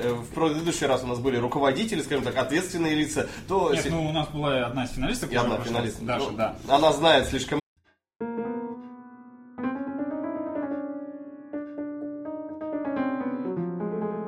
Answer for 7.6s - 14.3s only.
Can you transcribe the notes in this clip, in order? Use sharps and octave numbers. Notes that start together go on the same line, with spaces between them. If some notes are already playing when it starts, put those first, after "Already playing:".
A#3
A#3
B3
B3
C4
C#4
C#4
D4
D#4
E4
D#4
D#4
D4
C#4
D4
D4
D4
D4
D#4
D#4
D#4
D4
C#4
C4
B3
F#3
F3
G#3
A3
G#3
A3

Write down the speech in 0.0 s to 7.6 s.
э, в предыдущий раз у нас были руководители, скажем так, ответственные лица, то Нет, ну у нас была одна из финалисток, и одна финалистка. Даша, Ну, да. Она знает слишком